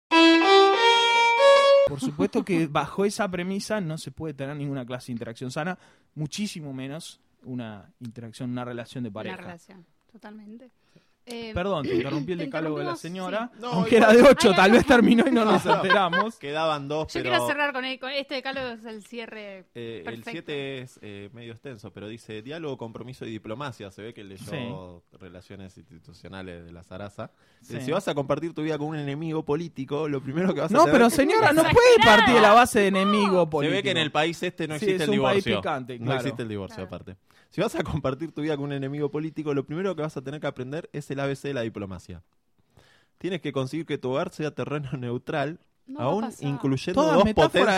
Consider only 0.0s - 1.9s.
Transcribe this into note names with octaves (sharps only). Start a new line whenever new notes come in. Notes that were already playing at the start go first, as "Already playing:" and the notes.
E4
G4
A#4
C#5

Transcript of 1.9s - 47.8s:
Por supuesto que bajo esa premisa no se puede tener ninguna clase de interacción sana, muchísimo menos una interacción, una relación de Una pareja. relación, totalmente. Eh, Perdón, te interrumpí el te decálogo de la señora, sí. No, aunque igual- era de 8, Ay, tal no. vez terminó y no nos enteramos. Quedaban dos, Yo pero quiero cerrar con, el- con este decálogo, es el cierre eh, el perfecto. 7 es eh, medio extenso, pero dice diálogo, compromiso y diplomacia. Se ve que leyó relaciones institucionales de la Zaraza. Sí. Si vas a compartir tu vida con un enemigo político, lo primero que vas a No, tener pero señora, no puede partir de la base de enemigo Se político. ve que en el país este no Sí, existe es el un país divorcio. picante, No claro. existe el divorcio, Claro. aparte. Si vas a compartir tu vida con un enemigo político, lo primero que vas a tener que aprender es el ABC de la diplomacia. Tienes que conseguir que tu hogar sea terreno neutral, No aún incluyendo Toda dos metáfora